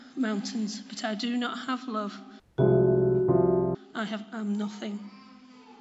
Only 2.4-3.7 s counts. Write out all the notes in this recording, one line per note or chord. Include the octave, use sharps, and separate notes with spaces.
C2 C3 F3 G#3 F#4
C2 C3 F3